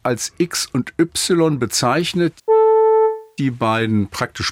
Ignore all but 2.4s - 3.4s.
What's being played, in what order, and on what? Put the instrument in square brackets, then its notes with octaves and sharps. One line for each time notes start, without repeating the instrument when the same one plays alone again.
[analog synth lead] A4